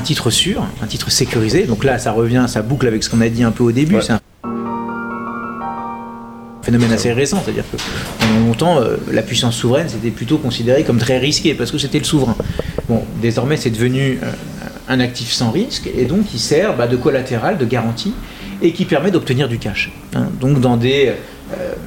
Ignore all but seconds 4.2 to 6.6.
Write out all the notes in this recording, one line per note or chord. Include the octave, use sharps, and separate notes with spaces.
A#2 G3 C#6 E6
A#5 D6
D6 F6
C#6 E6
D6 F6
C#6 E6
G5 A#5
A#5 D6